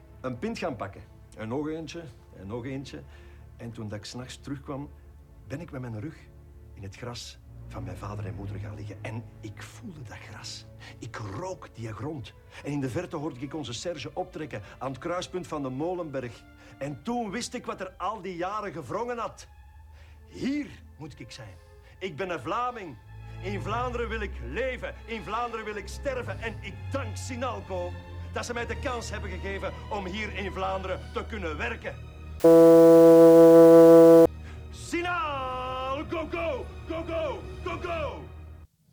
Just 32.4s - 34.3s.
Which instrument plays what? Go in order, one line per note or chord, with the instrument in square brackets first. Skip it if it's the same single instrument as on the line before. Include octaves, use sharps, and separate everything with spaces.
[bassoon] E3